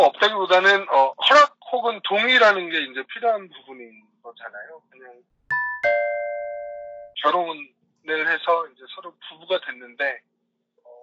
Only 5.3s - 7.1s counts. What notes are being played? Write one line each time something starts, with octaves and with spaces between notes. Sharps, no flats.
B5 A6
D5 F5 G6 C7